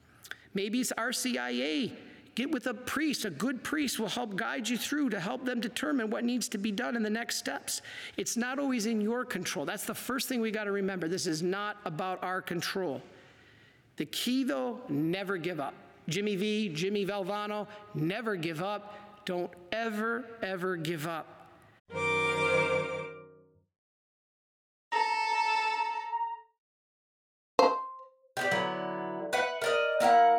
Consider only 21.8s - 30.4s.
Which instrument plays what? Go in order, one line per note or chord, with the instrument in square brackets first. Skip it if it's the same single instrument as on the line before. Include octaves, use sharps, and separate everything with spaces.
[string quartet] F#2 D#3 A#4 C5 D6
[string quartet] A4 [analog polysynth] A#5
[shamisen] C5
[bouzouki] G4 G#4 D5
D3 F#3 B3 E4
B4 E5 F#5
A#4 D5 D#5
A#3 E4 A#4 F#5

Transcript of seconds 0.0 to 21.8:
Maybe it's RCIA Get with a priest. A good priest will help guide you through to help them determine what needs to be done in the next steps. It's not always in your control. That's the first thing we got to remember. This is not about our control. The key, though, never give up. Jimmy V, Jimmy Valvano, never give up. Don't ever, ever give up.